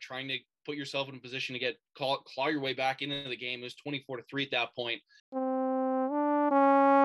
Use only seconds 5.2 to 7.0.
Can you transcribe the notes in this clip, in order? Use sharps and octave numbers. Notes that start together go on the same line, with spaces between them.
C4
D4
C#4